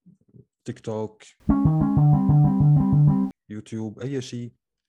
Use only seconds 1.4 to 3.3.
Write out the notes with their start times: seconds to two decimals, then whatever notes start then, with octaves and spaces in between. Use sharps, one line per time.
1.49 G#3 C#4
1.65 D#3
1.81 G#3 C#4
1.96 D3
2.13 G3 C4
2.29 D3
2.44 G3 C4
2.60 D3
2.76 G3 C4
2.92 D3
3.07 G3 C4